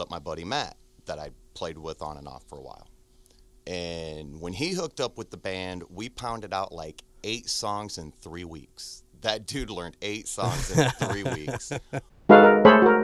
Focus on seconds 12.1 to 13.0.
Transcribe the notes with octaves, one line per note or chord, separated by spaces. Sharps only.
G#3 D#4 F#4 A4 B4 F5
A#4
A3 G#4 A4 C5 C#5 B5
F#4 A#4